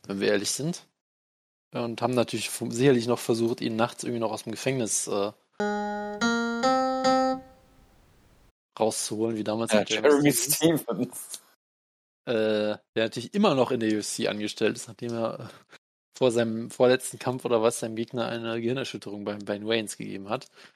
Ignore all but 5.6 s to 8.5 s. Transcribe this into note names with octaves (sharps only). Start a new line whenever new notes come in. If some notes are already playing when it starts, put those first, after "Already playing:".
Already playing: G#3
A#3
C4
C4